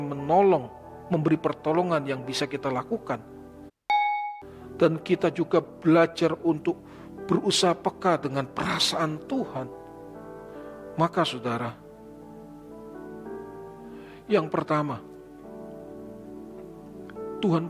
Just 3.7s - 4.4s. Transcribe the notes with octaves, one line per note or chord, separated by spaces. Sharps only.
G#5